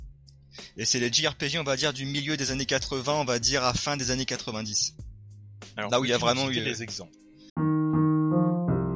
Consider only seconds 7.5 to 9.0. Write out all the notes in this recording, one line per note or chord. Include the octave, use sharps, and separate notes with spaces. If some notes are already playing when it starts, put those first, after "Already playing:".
D#3
D#3
F3
C2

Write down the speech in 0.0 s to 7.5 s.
Et c'est les JRPG, on va dire, du milieu des années 80, on va dire, à fin des années 90. Alors, Là où il y a vraiment eu- des exemples?